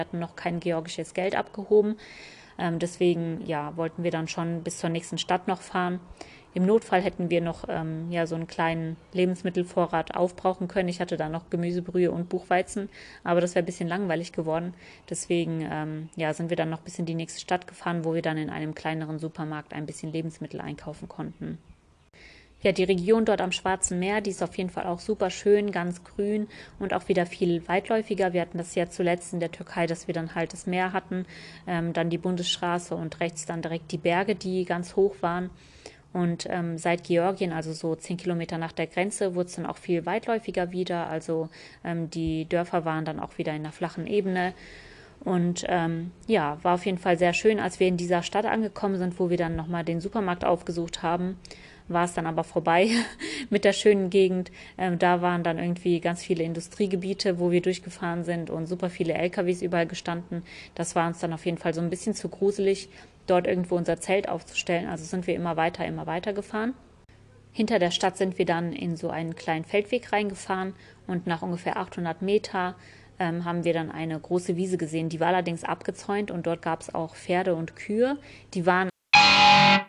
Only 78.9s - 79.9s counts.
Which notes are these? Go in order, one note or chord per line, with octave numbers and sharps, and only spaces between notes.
G3 G#5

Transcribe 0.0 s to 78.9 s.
hatten noch kein georgisches Geld abgehoben. Ähm, deswegen, ja, wollten wir dann schon bis zur nächsten Stadt noch fahren. Im Notfall hätten wir noch ähm, ja, so einen kleinen Lebensmittelvorrat aufbrauchen können. Ich hatte da noch Gemüsebrühe und Buchweizen, aber das wäre ein bisschen langweilig geworden. Deswegen ähm, ja, sind wir dann noch bis in die nächste Stadt gefahren, wo wir dann in einem kleineren Supermarkt ein bisschen Lebensmittel einkaufen konnten. Ja, die Region dort am Schwarzen Meer, die ist auf jeden Fall auch super schön, ganz grün und auch wieder viel weitläufiger. Wir hatten das ja zuletzt in der Türkei, dass wir dann halt das Meer hatten, ähm, dann die Bundesstraße und rechts dann direkt die Berge, die ganz hoch waren. Und ähm, seit Georgien, also so zehn Kilometer nach der Grenze, wurde es dann auch viel weitläufiger wieder. Also ähm, die Dörfer waren dann auch wieder in einer flachen Ebene. Und ähm, ja, war auf jeden Fall sehr schön, als wir in dieser Stadt angekommen sind, wo wir dann nochmal den Supermarkt aufgesucht haben. War es dann aber vorbei mit der schönen Gegend. Ähm, da waren dann irgendwie ganz viele Industriegebiete, wo wir durchgefahren sind und super viele LKWs überall gestanden. Das war uns dann auf jeden Fall so ein bisschen zu gruselig dort irgendwo unser Zelt aufzustellen. Also sind wir immer weiter, immer weiter gefahren. Hinter der Stadt sind wir dann in so einen kleinen Feldweg reingefahren und nach ungefähr 800 Meter ähm, haben wir dann eine große Wiese gesehen. Die war allerdings abgezäunt und dort gab es auch Pferde und Kühe. Die waren